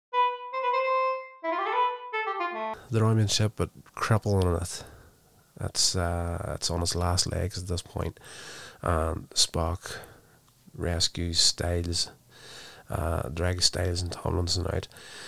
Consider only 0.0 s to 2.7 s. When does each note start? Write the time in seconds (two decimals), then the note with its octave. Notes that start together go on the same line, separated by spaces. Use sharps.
0.13 B4
0.53 C5
0.63 B4
0.73 C5
0.84 C5
1.44 E4
1.52 F4
1.58 G4
1.66 A4
1.73 B4
2.13 A4
2.27 G4
2.40 F4
2.53 A3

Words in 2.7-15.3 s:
the Romulan ship, but crippling it. It's uh, it's on its last legs at this point. And Spock rescues Stiles, uh, drags Stiles and Tomlinson out.